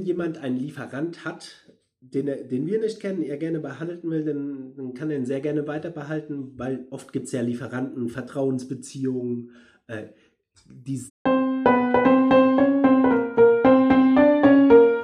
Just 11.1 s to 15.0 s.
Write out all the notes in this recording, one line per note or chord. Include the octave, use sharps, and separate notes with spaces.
C4 C5
B3 B4
B4
C4 C5
C4 C5
C#4 C#5
C4 C5
B4
A#3 A#4
A#3 A#4
C4 C5
C4 C5
D4 D5
C#4 C#5
A#3 A#4